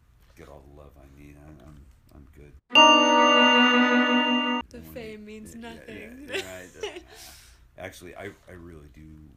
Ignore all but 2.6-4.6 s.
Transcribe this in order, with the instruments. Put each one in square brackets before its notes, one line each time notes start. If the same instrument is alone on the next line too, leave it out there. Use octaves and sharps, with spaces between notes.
[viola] B3 [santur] D4 D#4 [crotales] F7